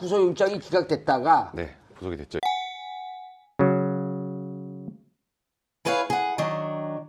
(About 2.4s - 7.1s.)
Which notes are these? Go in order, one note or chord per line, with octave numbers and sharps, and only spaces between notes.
F#5 G#5
C#3 F#3
E4 G#4 B4 C#5 D5 F5
G#4 F#5
D#3 F#3 D4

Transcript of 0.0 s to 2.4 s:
구속영장이 기각됐다가 네, 구속이 됐죠.